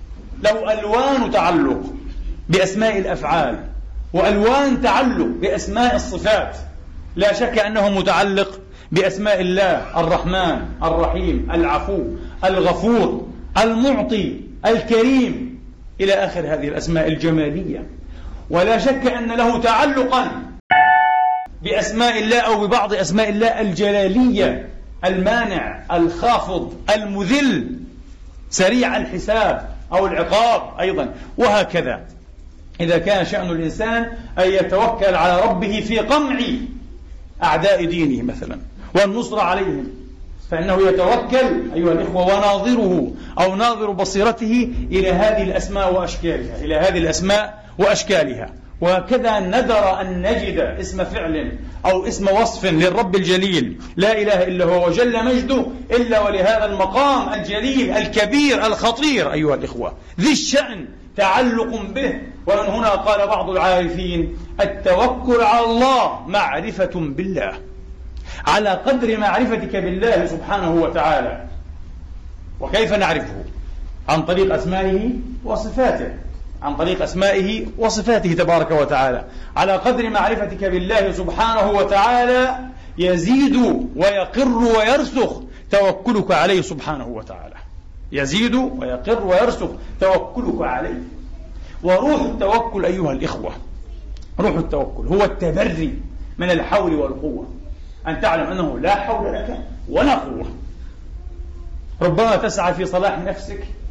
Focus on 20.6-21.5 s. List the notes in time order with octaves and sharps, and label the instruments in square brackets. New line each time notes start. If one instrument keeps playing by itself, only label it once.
[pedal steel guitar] F#5 A5